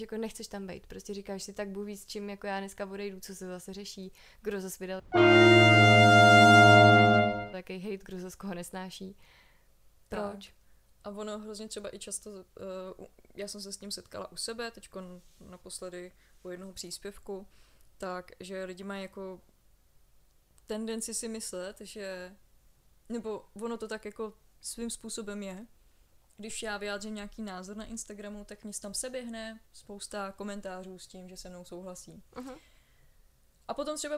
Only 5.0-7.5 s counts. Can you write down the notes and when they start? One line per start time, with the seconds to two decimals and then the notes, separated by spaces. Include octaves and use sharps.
5.15 A2 D#4 F4 F5
5.73 G#2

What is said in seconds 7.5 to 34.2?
jaký hejt, kdo zase koho nesnáší. Tak. Proč? A ono hrozně třeba i často, uh, já jsem se s tím setkala u sebe, teď naposledy u jednoho příspěvku, tak, že lidi mají jako tendenci si myslet, že, nebo ono to tak jako svým způsobem je, když já vyjádřím nějaký názor na Instagramu, tak mě tam se běhne spousta komentářů s tím, že se mnou souhlasí. Uh-huh. A potom třeba